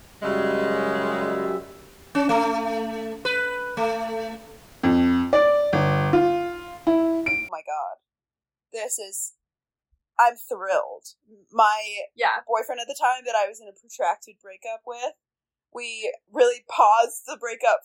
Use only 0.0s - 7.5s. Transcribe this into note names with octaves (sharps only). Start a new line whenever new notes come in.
F#2 C#3 G3 G#3 E5
C#4
A3
B4
A3
F2
D5
G1
F4
E4
D7